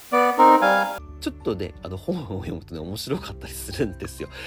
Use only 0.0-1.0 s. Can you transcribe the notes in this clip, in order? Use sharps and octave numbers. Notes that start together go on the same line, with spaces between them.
B3 D5
C4 D#4 A#4
G3 F5 G#5